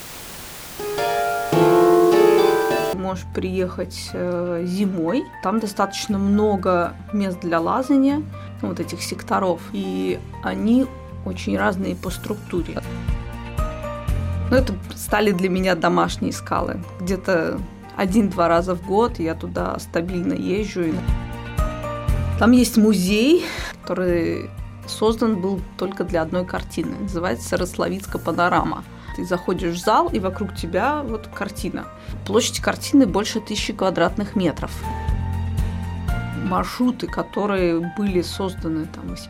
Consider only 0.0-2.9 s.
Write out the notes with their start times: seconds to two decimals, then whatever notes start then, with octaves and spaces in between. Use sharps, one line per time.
0.79 G#4
0.98 A#4 D5 F5 G#5
1.52 E3 F3 A3 A#4
2.11 G#3 G#4 A4 D5
2.38 G4 B4 D6
2.71 D5 E5 A5